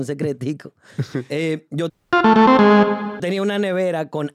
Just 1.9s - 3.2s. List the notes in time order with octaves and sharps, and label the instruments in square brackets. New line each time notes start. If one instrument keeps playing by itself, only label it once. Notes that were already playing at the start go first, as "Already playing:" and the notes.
[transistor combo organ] F4
A3
A3
C4
G#3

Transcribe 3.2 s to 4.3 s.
tenía una nevera con